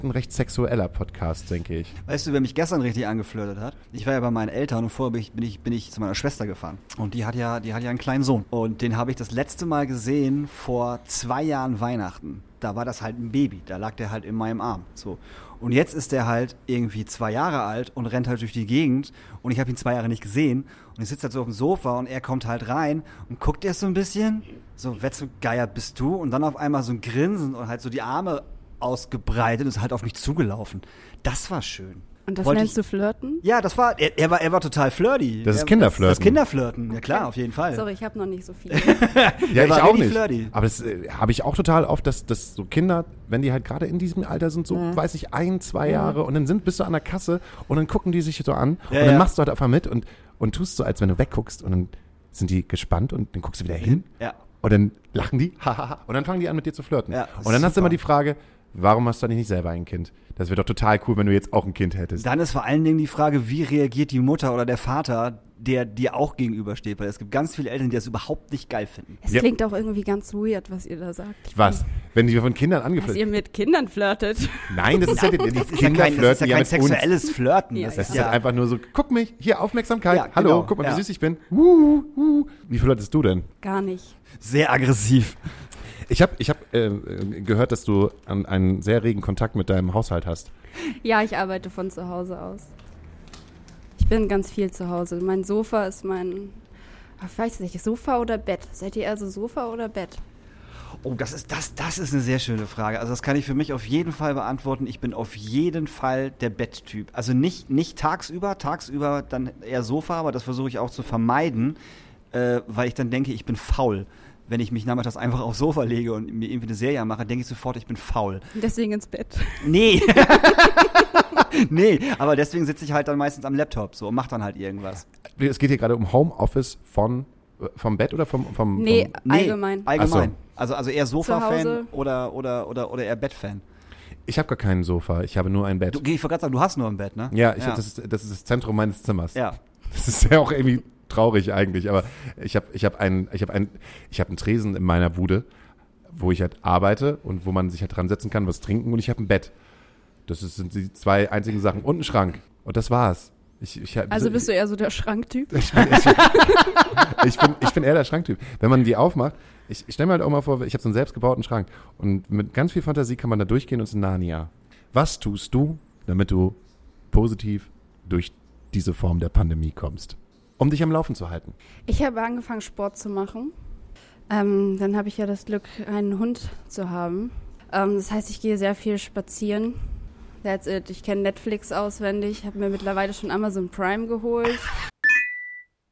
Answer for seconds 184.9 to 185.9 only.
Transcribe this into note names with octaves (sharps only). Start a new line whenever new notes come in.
A6
D#7
B6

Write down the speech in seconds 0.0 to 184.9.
ein recht sexueller Podcast, denke ich. Weißt du, wer mich gestern richtig angeflirtet hat? Ich war ja bei meinen Eltern und vorher bin ich, bin ich, bin ich zu meiner Schwester gefahren. Und die hat ja, die hat ja einen kleinen Sohn. Und den habe ich das letzte Mal gesehen vor zwei Jahren Weihnachten. Da war das halt ein Baby. Da lag der halt in meinem Arm. So. Und jetzt ist der halt irgendwie zwei Jahre alt und rennt halt durch die Gegend. Und ich habe ihn zwei Jahre nicht gesehen. Und ich sitze halt so auf dem Sofa und er kommt halt rein und guckt erst so ein bisschen. So, Wetzgeier bist du? Und dann auf einmal so ein Grinsen und halt so die Arme ausgebreitet und ist halt auf mich zugelaufen. Das war schön. Und das Wollte nennst ich- du Flirten? Ja, das war, er, er war, er war total flirty. Das ist Er- Kinderflirten. Das, das Kinderflirten, ja klar, auf jeden Fall. Sorry, ich habe noch nicht so viel. Ja, ich auch nicht. flirty. Aber das äh, habe ich auch total oft, dass, dass so Kinder, wenn die halt gerade in diesem Alter sind, so, Mhm. weiß ich, ein, zwei Jahre und dann sind, bist du an der Kasse und dann gucken die sich so an Ja, und dann ja. machst du halt einfach mit und, und tust so, als wenn du wegguckst und dann sind die gespannt und dann guckst du wieder hin Ja. und dann lachen die und dann fangen die an mit dir zu flirten. Ja, und dann ist hast du immer super. die Frage, warum hast du eigentlich nicht selber ein Kind? Das wäre doch total cool, wenn du jetzt auch ein Kind hättest. Dann ist vor allen Dingen die Frage, wie reagiert die Mutter oder der Vater, der dir auch gegenübersteht. Weil es gibt ganz viele Eltern, die das überhaupt nicht geil finden. Es Ja. klingt auch irgendwie ganz weird, was ihr da sagt. Ich Was? Wenn die von Kindern Dass angeflirtet ihr mit Kindern flirtet. Nein, das ist ja, die, die Das ist ja Kinder kein, das ist ja ja kein mit uns. sexuelles Flirten. Ja, das ist ist ja, halt einfach nur so, guck mich, hier Aufmerksamkeit, Ja, hallo, genau, guck mal, wie ja. süß ich bin. Uh, uh. Wie flirtest du denn? Gar nicht. sehr aggressiv. Ich habe ich hab, äh, gehört, dass du an, einen sehr regen Kontakt mit deinem Haushalt hast. Ja, ich arbeite von zu Hause aus. Ich bin ganz viel zu Hause. Mein Sofa ist mein. Ich weiß nicht, Sofa oder Bett? Seid ihr eher so Sofa oder Bett? Oh, das ist, das, das ist eine sehr schöne Frage. Also das kann ich für mich auf jeden Fall beantworten. Ich bin auf jeden Fall der Betttyp. Also nicht, nicht tagsüber, tagsüber dann eher Sofa, aber das versuche ich auch zu vermeiden, äh, weil ich dann denke, ich bin faul. Wenn ich mich nachmittags einfach aufs Sofa lege und mir irgendwie eine Serie mache, denke ich sofort, ich bin faul. Deswegen ins Bett. Nee. nee, aber deswegen sitze ich halt dann meistens am Laptop so und mache dann halt irgendwas. Es geht hier gerade um Homeoffice von äh, vom Bett oder vom vom, Nee, vom Nee, allgemein. Allgemein. Ach Also, also eher Sofa-Fan oder, oder, oder, oder eher Bett-Fan. Ich habe gar kein Sofa, ich habe nur ein Bett. Du, ich wollte gerade sagen, du hast nur ein Bett, ne? ja, ich Hab, das, ist, das ist das Zentrum meines Zimmers. Ja. Das ist ja auch irgendwie traurig eigentlich, aber ich habe ich hab ein, ich hab ein, ich hab einen Tresen in meiner Bude, wo ich halt arbeite und wo man sich halt dran setzen kann, was trinken und ich habe ein Bett. Das sind die zwei einzigen Sachen und einen Schrank. Und das war's. Ich, ich, Also bist du eher so der Schranktyp? ich bin, ich, bin, ich bin eher der Schranktyp. Wenn man die aufmacht, ich, ich stelle mir halt auch mal vor, ich habe so einen selbstgebauten Schrank und mit ganz viel Fantasie kann man da durchgehen und es ist Narnia. Was tust du, damit du positiv durch diese Form der Pandemie kommst? Um dich am Laufen zu halten. Ich habe angefangen, Sport zu machen. Ähm, dann habe ich ja das Glück, einen Hund zu haben. Ähm, das heißt, ich gehe sehr viel spazieren. That's it. Ich kenne Netflix auswendig, habe mir mittlerweile schon Amazon Prime geholt,